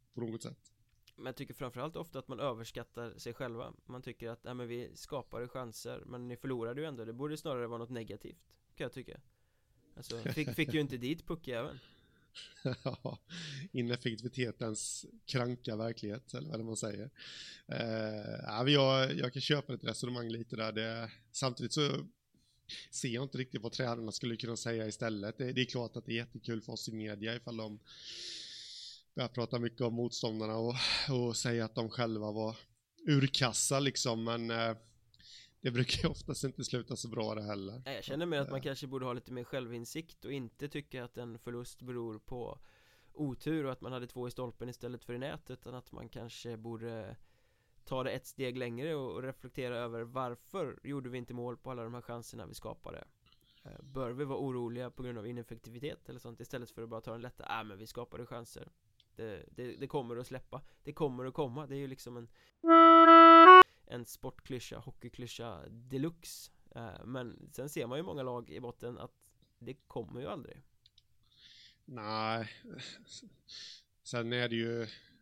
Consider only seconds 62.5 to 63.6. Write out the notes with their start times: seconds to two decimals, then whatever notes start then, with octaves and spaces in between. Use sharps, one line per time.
62.66 E4
63.06 E4
63.46 F#4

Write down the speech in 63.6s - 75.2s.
En sportklyscha, hockeyklyscha deluxe. Eh, Eh, men sen ser man ju många lag i botten att Det kommer ju aldrig Nej. Sen är det ju,